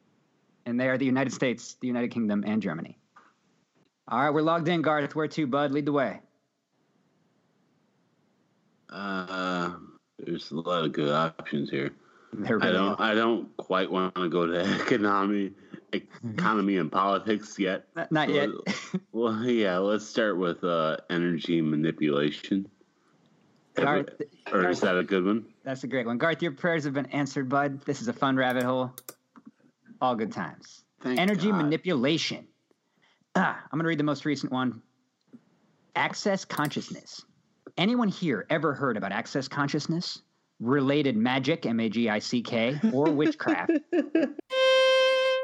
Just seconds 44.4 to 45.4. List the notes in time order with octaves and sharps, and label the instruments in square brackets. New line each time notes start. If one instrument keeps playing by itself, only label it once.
[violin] C5